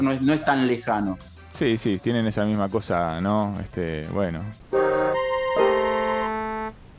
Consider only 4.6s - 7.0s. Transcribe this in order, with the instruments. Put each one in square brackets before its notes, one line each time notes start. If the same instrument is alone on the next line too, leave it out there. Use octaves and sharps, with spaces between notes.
[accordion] D#3 F#3 D#4 [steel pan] G4 [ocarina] C5
[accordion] A#5 C6
[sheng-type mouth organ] A3 [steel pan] G4 A#4 D#5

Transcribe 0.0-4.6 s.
ejemplo. No es, no es tan lejano. Sí, sí, tienen esa misma cosa, ¿no? Este, bueno,